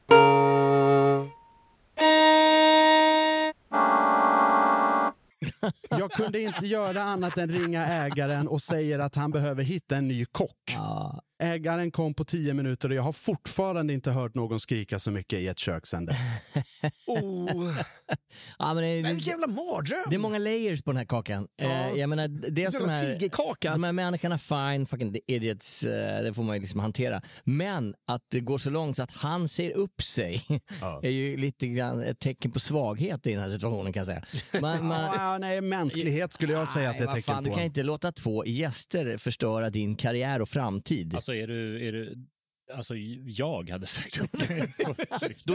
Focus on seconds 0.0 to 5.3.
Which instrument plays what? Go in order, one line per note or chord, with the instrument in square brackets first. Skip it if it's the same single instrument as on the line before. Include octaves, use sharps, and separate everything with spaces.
[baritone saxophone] C#3 [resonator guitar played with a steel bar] A#4
[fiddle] D#4 A#5
[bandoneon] G3 A3 A#3 C#4 D4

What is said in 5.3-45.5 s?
Jag kunde inte göra annat än ringa ägaren och säger att han behöver hitta en ny kock. Ägaren kom på tio minuter och jag har fortfarande inte hört någon skrika så mycket i ett kök sedan dess. Oh. Ja, men det, Men vilken jävla mardröm! det är många layers på den här kakan. Eh, jag menar, dels Som de här, tigerkaka. de här människorna, fine, fucking idiots, eh, det får man ju liksom hantera. Men att det går så långt så att han ser upp sig är ju lite grann ett tecken på svaghet i den här situationen kan jag säga. Man, man, Ja, nej, mänsklighet skulle jag säga att det är vad tecken fan, på. Du kan inte låta två gäster förstöra din karriär och framtid. Alltså är du, är du, alltså jag hade sagt upp mig. då